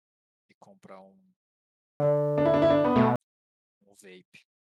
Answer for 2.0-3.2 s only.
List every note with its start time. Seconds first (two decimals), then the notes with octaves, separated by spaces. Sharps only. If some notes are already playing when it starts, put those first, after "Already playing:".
Already playing: D3
2.38 D4
2.45 E4
2.54 D4
2.62 E4
2.70 D4
2.84 B3
2.96 B2 A3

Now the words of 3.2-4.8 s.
um vape